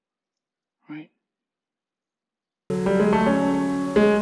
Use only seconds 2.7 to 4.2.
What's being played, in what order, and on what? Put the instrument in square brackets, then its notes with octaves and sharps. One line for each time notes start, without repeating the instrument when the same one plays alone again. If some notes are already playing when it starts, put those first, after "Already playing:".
Already playing: [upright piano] D3 F#3
[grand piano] G3
G#3
A3
C#4
G#3